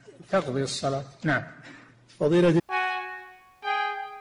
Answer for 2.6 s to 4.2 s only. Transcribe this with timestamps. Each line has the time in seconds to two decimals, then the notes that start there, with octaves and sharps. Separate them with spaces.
2.70 F#4 G#5
3.64 G#4 G5